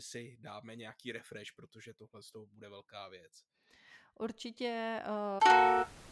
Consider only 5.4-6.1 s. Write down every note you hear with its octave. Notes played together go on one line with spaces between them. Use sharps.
A#3 F#4 A4